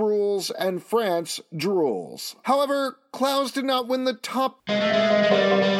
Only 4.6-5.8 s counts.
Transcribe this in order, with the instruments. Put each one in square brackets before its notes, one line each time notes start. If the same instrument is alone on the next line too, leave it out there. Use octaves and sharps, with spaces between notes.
[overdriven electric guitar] G#3 [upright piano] D#5
[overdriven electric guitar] A3
[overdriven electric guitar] G#3 [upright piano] E5
[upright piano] D#5
[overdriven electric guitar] G#3
[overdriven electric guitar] G3 [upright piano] D5
[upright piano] D5
[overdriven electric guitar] G3